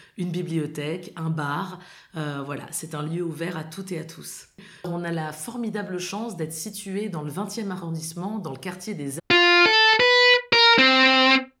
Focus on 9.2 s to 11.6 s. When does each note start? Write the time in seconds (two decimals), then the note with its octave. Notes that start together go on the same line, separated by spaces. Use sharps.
9.31 F4
9.66 A4
10.00 B4
10.53 A#4
10.78 C4